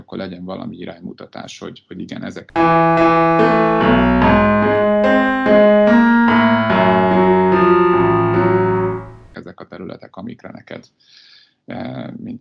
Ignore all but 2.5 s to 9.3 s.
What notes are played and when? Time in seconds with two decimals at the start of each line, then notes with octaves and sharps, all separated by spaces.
2.56 E3
2.97 E3
3.39 A3
3.80 B1
4.22 G#2
4.62 G#3
5.04 C4
5.46 G#3
5.87 A#3
6.28 A2
6.70 F#2
7.11 F#3
7.52 F3
7.93 A1
8.34 F#3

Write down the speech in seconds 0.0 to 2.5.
akkor legyen valami iránymutatás, hogy, hogy igen, ezek